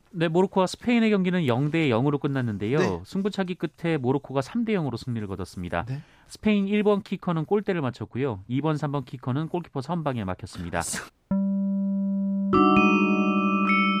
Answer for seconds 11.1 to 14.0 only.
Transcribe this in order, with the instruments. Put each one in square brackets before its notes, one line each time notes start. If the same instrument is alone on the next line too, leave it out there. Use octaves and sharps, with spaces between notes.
[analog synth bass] G3
[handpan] D4 D#4 F#4 [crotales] D6 E6
[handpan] G#3 [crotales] D#7
[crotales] D6 E6 C#7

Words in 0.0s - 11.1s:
네, 모로코와 스페인의 경기는 0대 0으로 끝났는데요. 네. 승부차기 끝에 모로코가 3대 0으로 승리를 거뒀습니다. 네. 스페인 1번 키커는 골대를 맞췄고요. 2번, 3번 키커는 골키퍼 선방에 막혔습니다.